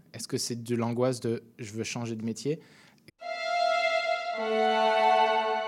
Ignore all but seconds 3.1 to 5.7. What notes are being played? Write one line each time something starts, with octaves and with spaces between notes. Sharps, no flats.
E5 F5
A3 F#5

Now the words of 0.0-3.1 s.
Est-ce que c'est de l'angoisse de je veux changer de métier